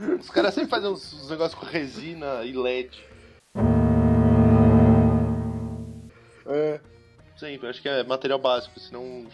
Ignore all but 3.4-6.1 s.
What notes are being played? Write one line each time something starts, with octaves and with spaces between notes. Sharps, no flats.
D#2 A2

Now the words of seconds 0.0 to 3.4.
Os caras sempre fazem uns, uns negócios com resina e LED.